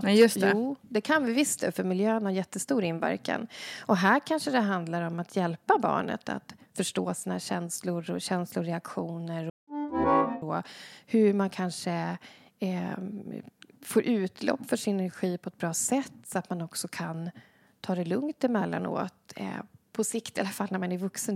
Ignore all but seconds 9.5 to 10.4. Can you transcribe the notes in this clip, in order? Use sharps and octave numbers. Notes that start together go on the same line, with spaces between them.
D4
D#2 C4 E4
E3 C#4 G4 A#4 B4 C#5
A#3 C4